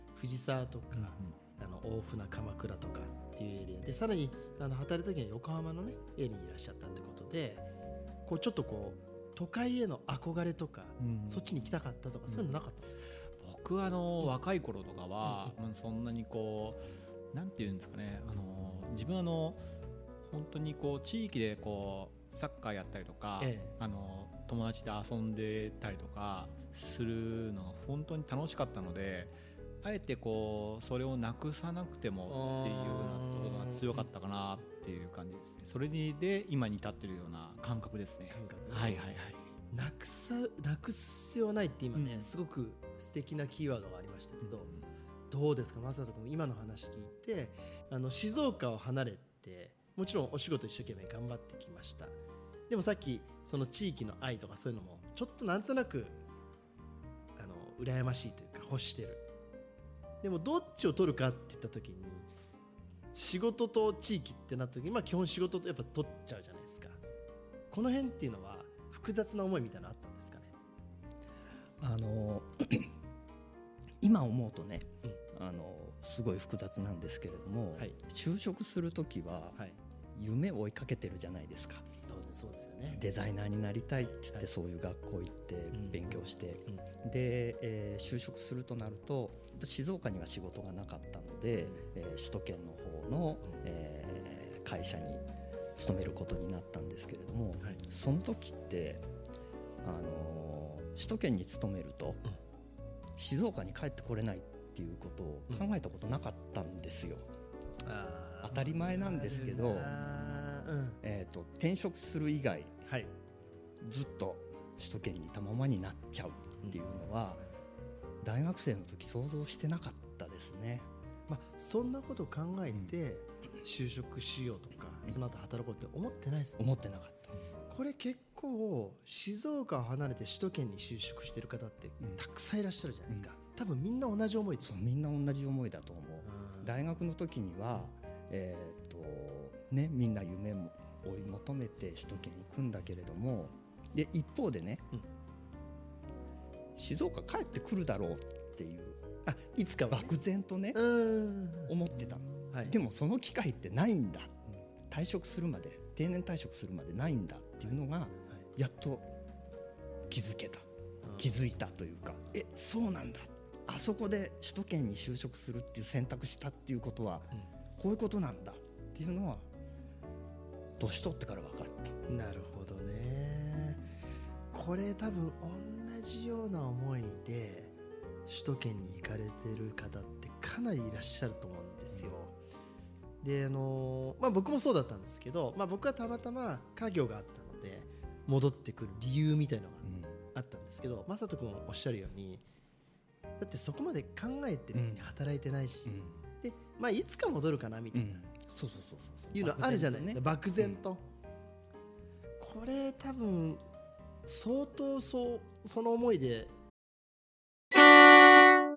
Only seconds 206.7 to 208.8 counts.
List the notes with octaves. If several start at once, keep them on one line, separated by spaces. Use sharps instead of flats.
D4 F#4 B6